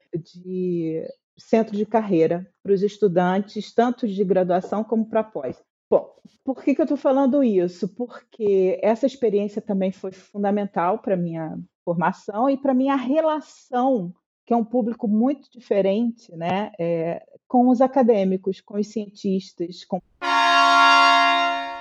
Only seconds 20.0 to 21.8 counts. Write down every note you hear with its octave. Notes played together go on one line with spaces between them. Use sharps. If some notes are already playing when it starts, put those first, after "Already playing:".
C#4 F4 C#5 F5 A#5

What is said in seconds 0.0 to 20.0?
de centro de carreira para os estudantes, tanto de graduação como para pós. Bom, por que, que eu estou falando isso? Porque essa experiência também foi fundamental para a minha formação e para a minha relação que é um público muito diferente, né, é, com os acadêmicos, com os cientistas, com